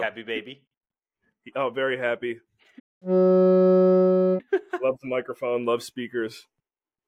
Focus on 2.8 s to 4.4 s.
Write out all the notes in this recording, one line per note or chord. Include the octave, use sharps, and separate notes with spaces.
F#3